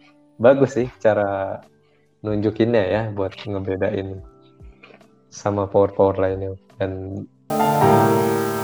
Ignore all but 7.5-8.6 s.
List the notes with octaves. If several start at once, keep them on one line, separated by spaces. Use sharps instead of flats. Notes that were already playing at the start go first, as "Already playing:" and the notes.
Already playing: D3 A3 D#5 G5
F5 A5
A2 G3 A#3 G5 A#5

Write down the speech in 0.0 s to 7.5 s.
bagus sih cara nunjukinnya ya buat ngebedain sama power-power lainnya. Dan